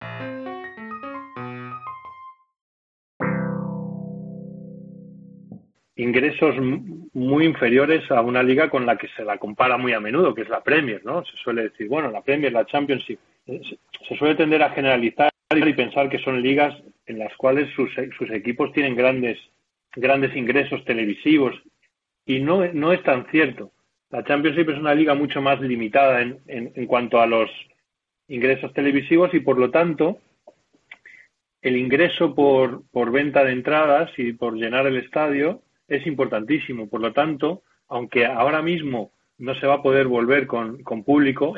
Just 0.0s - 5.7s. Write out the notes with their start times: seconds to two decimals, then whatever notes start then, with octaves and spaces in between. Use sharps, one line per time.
0.01 A#1
0.20 C4
0.46 F#4
0.64 A#6
0.77 A3
0.91 D#6
1.03 C#4
1.14 C6
1.36 B2
1.71 D#6
1.87 C6
2.05 C6
3.20 G2 C3 E3 C4